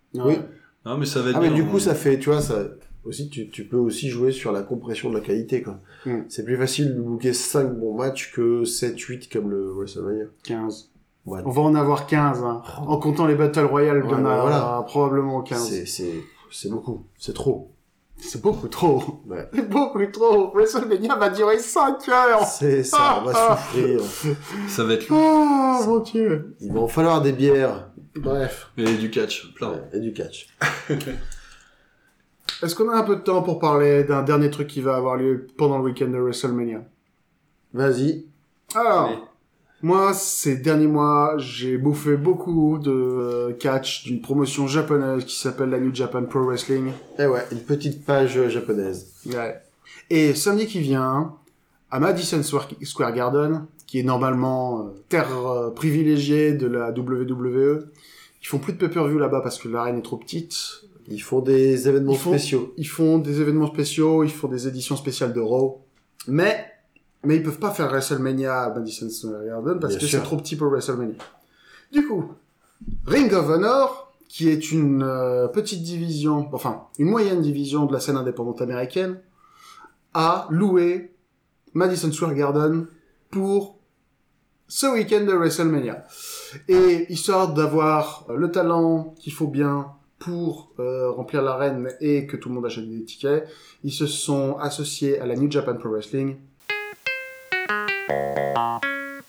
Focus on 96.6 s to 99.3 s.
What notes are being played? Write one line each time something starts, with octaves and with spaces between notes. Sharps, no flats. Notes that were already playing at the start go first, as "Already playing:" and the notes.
G#4
C5
F#4
G#3
G4
C#2
C#2
A#2
C#4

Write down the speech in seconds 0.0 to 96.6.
Oui. Non, mais ça va être Ah mais bien, du on- coup ça fait tu vois ça aussi tu, tu peux aussi jouer sur la compression de la qualité quoi. Mm. C'est plus facile de booker 5 bons matchs que 7 8 comme le WrestleMania. 15. Ouais. On va en avoir 15, hein. En comptant les Battle Royale, il y en Ouais, a voilà. probablement 15. C'est c'est c'est beaucoup, c'est trop. C'est beaucoup trop. Ouais. C'est beaucoup trop. WrestleMania va durer 5 heures. C'est ça, on va Ah, souffrir. Ça va être long. Oh, mon dieu. Il va en falloir des bières Bref. Et du catch, plein. ouais, et du catch. Est-ce qu'on a un peu de temps pour parler d'un dernier truc qui va avoir lieu pendant le week-end de WrestleMania? Vas-y. Alors, Allez. Moi, ces derniers mois, j'ai bouffé beaucoup de euh, catch d'une promotion japonaise qui s'appelle la New Japan Pro Wrestling. Et ouais, une petite page euh, japonaise. Ouais. Et samedi qui vient, à Madison Square Garden, qui est normalement euh, terre privilégiée de la WWE, ils font plus de pay-per-view là-bas parce que l'arène est trop petite. Ils font des événements Ils font- spéciaux. Ils font des événements spéciaux, ils font des éditions spéciales de Raw. Mais, mais ils peuvent pas faire WrestleMania à Madison Square Garden parce Bien que c'est trop petit pour WrestleMania. Du coup, Ring of Honor, qui est une euh, petite division, enfin, une moyenne division de la scène indépendante américaine, a loué Madison Square Garden pour ce week-end de WrestleMania. Et histoire d'avoir euh, le talent qu'il faut bien pour euh, remplir l'arène et que tout le monde achète des tickets, ils se sont associés à la New Japan Pro Wrestling